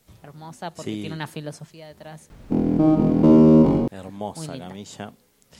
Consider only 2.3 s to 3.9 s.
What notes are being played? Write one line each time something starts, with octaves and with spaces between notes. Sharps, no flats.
E1
D#3
E1
D#2
F#1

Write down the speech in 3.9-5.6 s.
Hermosa camilla.